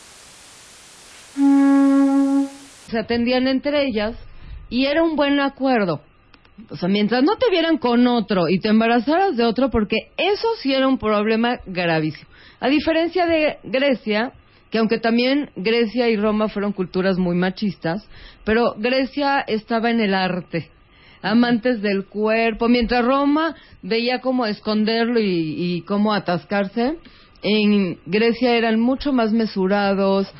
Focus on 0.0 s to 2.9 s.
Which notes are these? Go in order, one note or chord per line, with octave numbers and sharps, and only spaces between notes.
C#4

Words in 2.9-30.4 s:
se atendían entre ellas, y era un buen acuerdo. O sea, mientras no te vieran con otro y te embarazaras de otro, porque eso sí era un problema gravísimo. A diferencia de Grecia, que aunque también Grecia y Roma fueron culturas muy machistas, pero Grecia estaba en el arte, amantes del cuerpo, mientras Roma veía cómo esconderlo y, y cómo atascarse. En Grecia eran mucho más mesurados,